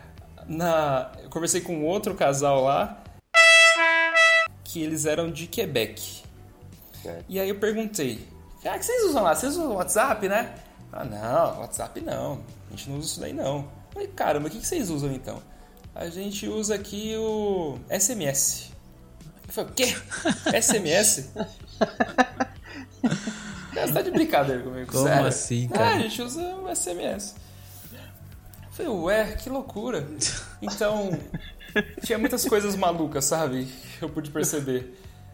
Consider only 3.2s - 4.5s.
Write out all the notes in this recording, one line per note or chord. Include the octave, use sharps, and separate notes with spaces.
E5
E4
E5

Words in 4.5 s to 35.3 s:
que eles eram de Quebec. É. E aí eu perguntei, ah, que vocês usam lá? Vocês usam o WhatsApp, né? Ah, não, WhatsApp não. A gente não usa isso daí não. Eu falei, caramba, o que vocês usam então? a gente usa aqui o SMS. Eu falei, o quê? SMS? Você tá de brincadeira comigo, Como sério. assim, cara? Ah, a gente usa o SMS. Eu falei, ué, que loucura. Então, tinha muitas coisas malucas, sabe? Eu pude perceber.